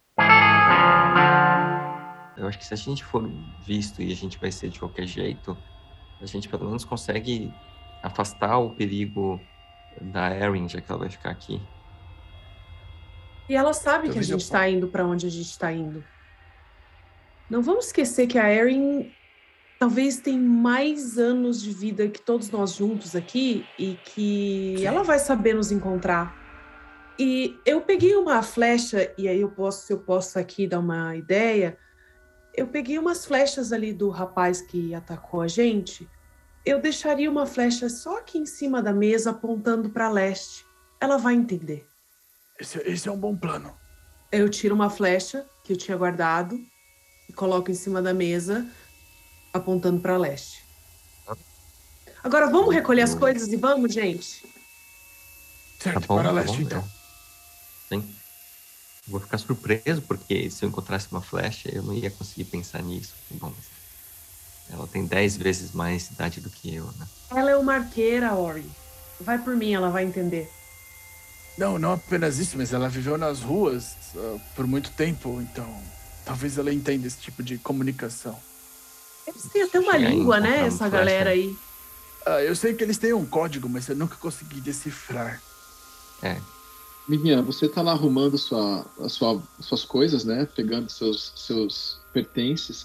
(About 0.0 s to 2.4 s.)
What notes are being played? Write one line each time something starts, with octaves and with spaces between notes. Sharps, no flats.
G#2 E3 G#4
A4
G#4
E2 C#3 F3
D3 F3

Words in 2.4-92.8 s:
Eu acho que se a gente for visto e a gente vai ser de qualquer jeito, a gente pelo menos consegue afastar o perigo da Erin, já que ela vai ficar aqui. E ela sabe Talvez que a gente está indo para onde a gente está indo. Não vamos esquecer que a Erin talvez tem mais anos de vida que todos nós juntos aqui e que Sim. ela vai saber nos encontrar. E eu peguei uma flecha e aí eu posso, se eu posso aqui dar uma ideia, eu peguei umas flechas ali do rapaz que atacou a gente eu deixaria uma flecha só aqui em cima da mesa apontando para leste. Ela vai entender. Esse, esse, é um bom plano. Eu tiro uma flecha que eu tinha guardado e coloco em cima da mesa apontando para leste. Agora vamos recolher as coisas e vamos, gente. Certo, tá bom, para tá leste bom, então. Sim. Vou ficar surpreso porque se eu encontrasse uma flecha eu não ia conseguir pensar nisso. Bom, ela tem 10 vezes mais idade do que eu, né? Ela é uma arqueira, Ori. Vai por mim, ela vai entender. Não, não apenas isso, mas ela viveu nas ruas uh, por muito tempo, então talvez ela entenda esse tipo de comunicação. Eles têm até uma língua, né, essa galera aí. Uh, eu sei que eles têm um código, mas eu nunca consegui decifrar. É. Miriam, você tá lá arrumando sua, a sua, suas coisas, né? Pegando seus, seus pertences